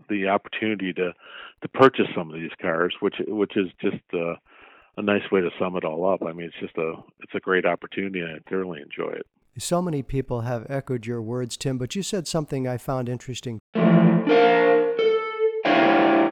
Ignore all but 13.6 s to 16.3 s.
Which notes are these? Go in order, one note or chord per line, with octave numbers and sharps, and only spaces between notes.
E3 F3 A3
D4 A#4 F5
A4
D4 E4 G4 C#5 F5 G5